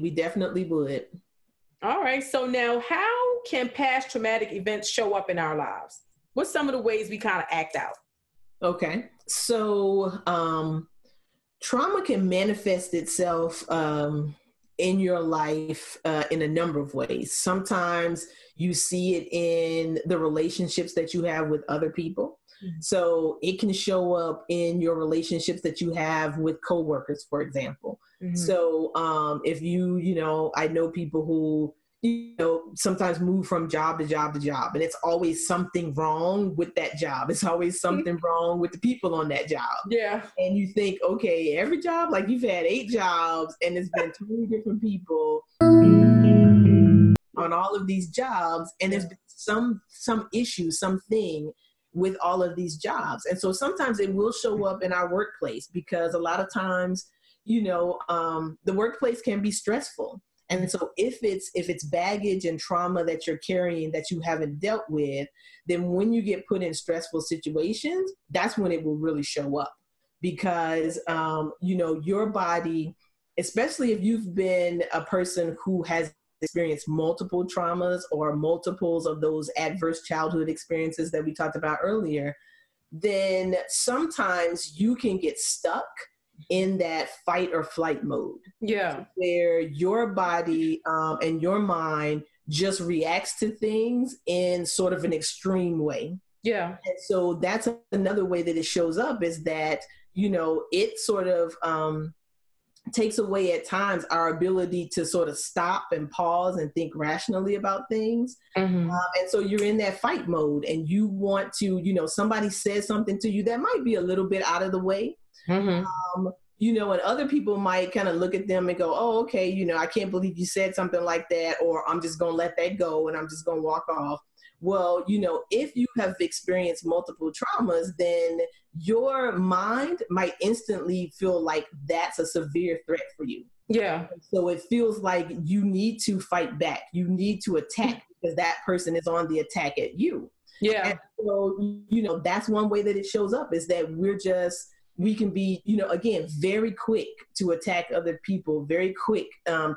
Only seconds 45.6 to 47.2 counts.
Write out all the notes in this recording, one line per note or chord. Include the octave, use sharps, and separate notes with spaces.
A#2 E4 E5
F3 G#3
A#2
F3 G#3
G#2
E3 G3
G#2